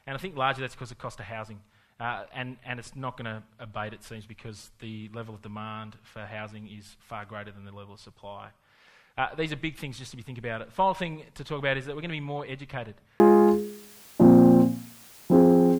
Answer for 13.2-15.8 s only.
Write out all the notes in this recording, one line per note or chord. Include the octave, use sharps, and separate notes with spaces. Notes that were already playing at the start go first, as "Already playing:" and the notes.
Already playing: G#3 F4 G#4
A#2 F3 C4
F3 C4 G#4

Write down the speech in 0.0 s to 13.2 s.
And I think largely that's because of the cost of housing. Uh, and, and it's not going to abate, it seems, because the level of demand for housing is far greater than the level of supply. Uh, these are big things just to be thinking about. It. Final thing to talk about is that we're going to be more educated.